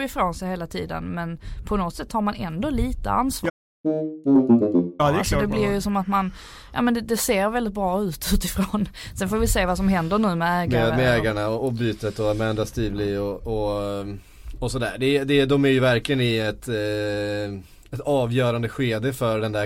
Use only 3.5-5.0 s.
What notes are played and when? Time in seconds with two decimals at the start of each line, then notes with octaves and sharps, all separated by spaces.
3.85 D#3
4.26 C#3
4.35 C3
4.49 A#2
4.61 G#2
4.74 F2